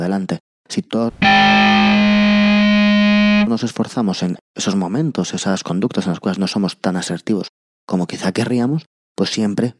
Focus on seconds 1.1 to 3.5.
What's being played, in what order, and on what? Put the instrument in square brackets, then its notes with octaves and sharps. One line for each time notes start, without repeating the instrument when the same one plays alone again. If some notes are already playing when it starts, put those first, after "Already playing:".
[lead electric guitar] G#3 G5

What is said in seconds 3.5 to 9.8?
nos esforzamos en esos momentos, esas conductas en las cuales no somos tan asertivos como quizá querríamos, pues siempre